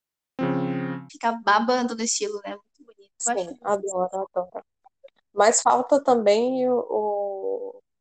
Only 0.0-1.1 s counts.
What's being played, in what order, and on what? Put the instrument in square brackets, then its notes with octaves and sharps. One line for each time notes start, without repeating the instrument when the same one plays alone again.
[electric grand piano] C#3 F3 C4